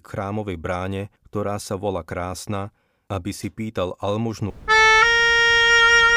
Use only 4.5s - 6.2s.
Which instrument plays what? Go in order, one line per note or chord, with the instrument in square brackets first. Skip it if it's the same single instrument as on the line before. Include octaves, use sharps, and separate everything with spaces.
[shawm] A4
A#4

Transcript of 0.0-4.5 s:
k chrámovej bráne, ktorá sa volá krásna, aby si pýtal almužnu